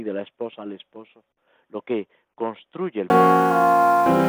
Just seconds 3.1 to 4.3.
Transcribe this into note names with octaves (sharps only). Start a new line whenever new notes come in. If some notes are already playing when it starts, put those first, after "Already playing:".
Already playing: F3 A#3 C#4 F#4
F4
E3 G3 C4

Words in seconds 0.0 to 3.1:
y de la esposa al esposo lo que construye el